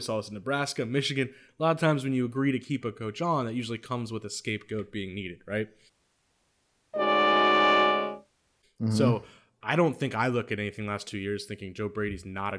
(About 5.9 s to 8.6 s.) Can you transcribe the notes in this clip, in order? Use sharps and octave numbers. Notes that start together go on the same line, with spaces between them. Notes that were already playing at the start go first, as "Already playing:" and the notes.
D2 G#3 C#4 D#4 F#4 D5